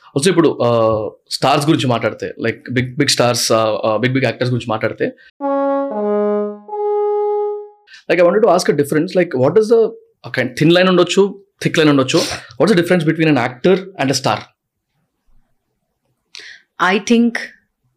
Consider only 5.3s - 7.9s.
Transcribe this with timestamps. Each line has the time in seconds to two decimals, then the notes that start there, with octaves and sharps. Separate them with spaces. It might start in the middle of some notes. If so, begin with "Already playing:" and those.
5.42 C#4
5.91 G#3
6.70 G#4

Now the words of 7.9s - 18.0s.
like I wanted to ask difference like what is the thin line ఉండొచ్చు thick line ఉండొచ్చు what's the difference between an actor and a star I think